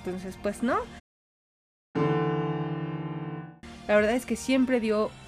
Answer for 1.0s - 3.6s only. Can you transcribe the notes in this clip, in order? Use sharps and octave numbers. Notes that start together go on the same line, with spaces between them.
D#2 D3 E3